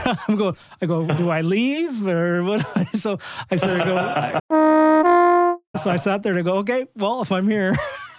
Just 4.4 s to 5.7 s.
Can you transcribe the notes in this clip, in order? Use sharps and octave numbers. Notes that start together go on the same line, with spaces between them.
D#4
F4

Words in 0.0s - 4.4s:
I'm going. I go, "Do I leave or what?" so I started go.